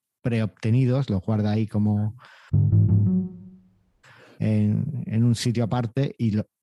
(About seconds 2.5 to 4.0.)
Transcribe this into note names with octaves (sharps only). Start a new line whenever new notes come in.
G#2 D3
G#2 E3
G#2 F3
F#3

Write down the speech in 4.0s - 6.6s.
en, un sitio aparte y lo,